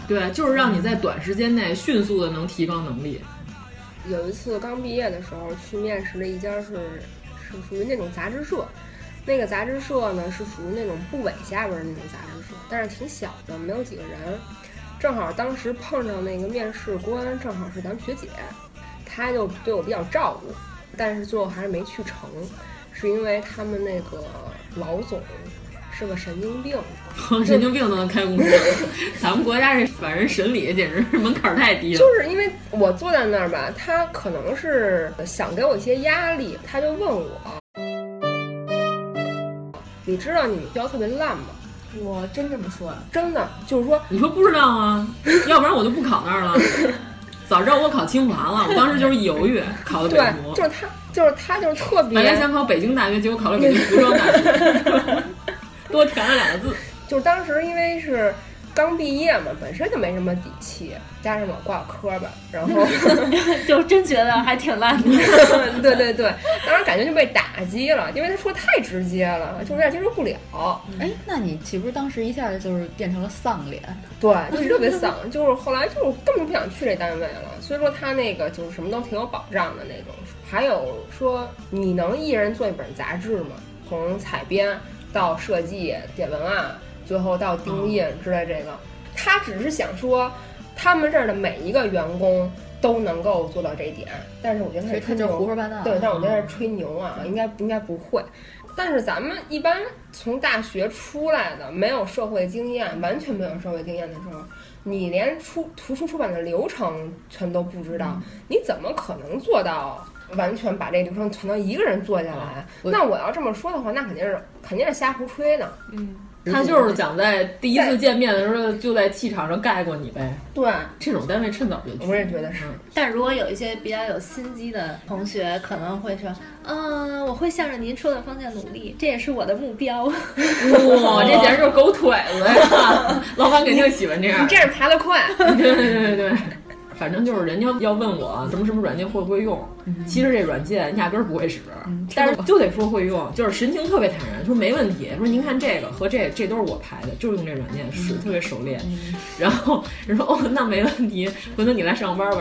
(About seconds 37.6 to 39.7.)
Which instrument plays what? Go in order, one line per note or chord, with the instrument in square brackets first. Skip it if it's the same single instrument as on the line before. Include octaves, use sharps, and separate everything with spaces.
[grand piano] G3 [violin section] E5
[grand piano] D3 [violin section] D5
[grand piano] G3 [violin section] D#5
[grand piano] D3 [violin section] E5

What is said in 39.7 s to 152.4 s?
你知道你们学校特别烂吗？我真这么说，真的就是说，你说不知道啊？要不然我就不考那儿了。早知道我考清华了，我当时就是一犹豫，考的北服。就是他，就是他，就是特别。本来想考北京大学，结果考了北京服装大学，多填了两个字。就是当时因为是。刚毕业嘛，本身就没什么底气，加上我挂科吧，然后就真觉得还挺烂的。对对对，当时感觉就被打击了，因为他说太直接了，就有点接受不了。哎，那你岂不是当时一下就是变成了丧脸？对，就是特别丧，就是后来就是根本不想去这单位了。所以说他那个就是什么都挺有保障的那种。还有说你能一人做一本杂志吗？从采编到设计、点文案。最后到定印之类这个，他只是想说，他们这儿的每一个员工都能够做到这一点。但是我觉得他是胡说八道。对，但是我觉得是吹牛啊，应该应该不会。但是咱们一般从大学出来的，没有社会经验，完全没有社会经验的时候，你连出图书出版的流程全都不知道，你怎么可能做到完全把这流程全都一个人做下来？那我要这么说的话，那肯定是肯定是瞎胡吹的。嗯。他就是想在第一次见面的时候就在气场上盖过你呗。对，这种单位趁早别去。我也觉得是。但如果有一些比较有心机的同学，可能会说：“嗯，我会向着您说的方向努力，这也是我的目标。”哇，这简直就是狗腿子呀！老板肯定喜欢这样。你这样爬得快。对对对对。反正就是人家要问我什么什么软件会不会用，其实这软件压根儿不会使，但是就得说会用，就是神情特别坦然，说没问题。说您看这个和这这都是我排的，就是用这软件，使特别熟练。然后人说哦，那没问题，回头你来上班吧。